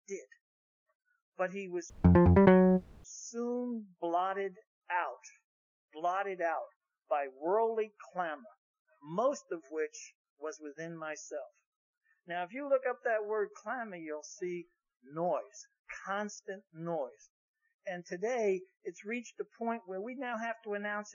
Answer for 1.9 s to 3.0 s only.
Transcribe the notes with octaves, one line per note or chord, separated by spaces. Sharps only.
F2
F3
F2
G3
F#3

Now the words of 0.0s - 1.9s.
did. But He was